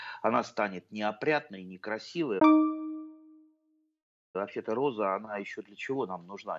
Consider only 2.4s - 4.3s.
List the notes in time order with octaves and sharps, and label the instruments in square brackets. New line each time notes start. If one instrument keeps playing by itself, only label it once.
[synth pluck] D#4 D6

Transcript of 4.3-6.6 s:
Вообще-то роза, она еще для чего нам нужна?